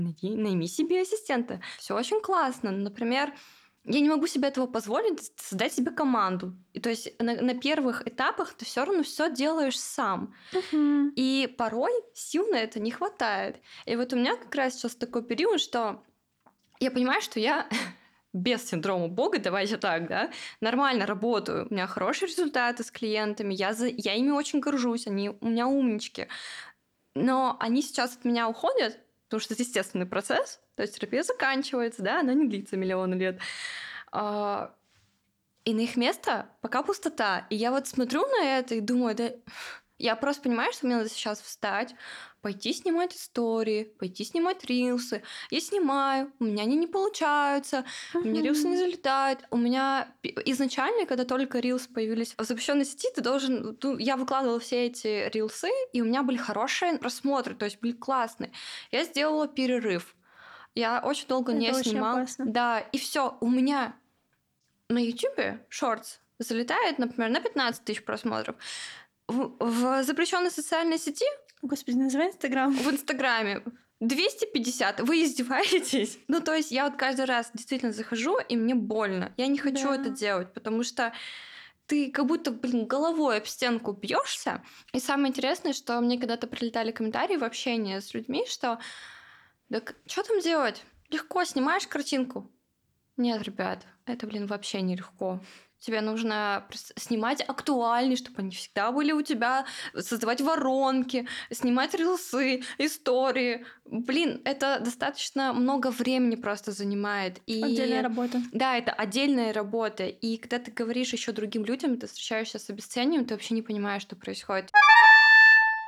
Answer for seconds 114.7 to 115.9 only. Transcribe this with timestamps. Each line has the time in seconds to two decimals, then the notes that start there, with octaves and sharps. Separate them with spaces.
114.75 G#5
114.82 D6
114.89 A5
114.95 A#5
115.02 A5